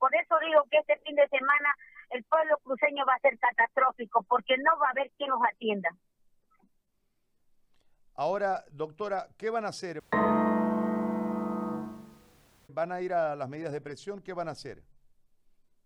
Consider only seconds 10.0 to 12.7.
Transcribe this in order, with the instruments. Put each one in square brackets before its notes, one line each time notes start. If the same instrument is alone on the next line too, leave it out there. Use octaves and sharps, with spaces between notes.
[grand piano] G1 A3 D#4 C6 A#6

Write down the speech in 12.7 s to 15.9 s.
¿Van a ir a las medidas de presión? ¿Qué van a hacer?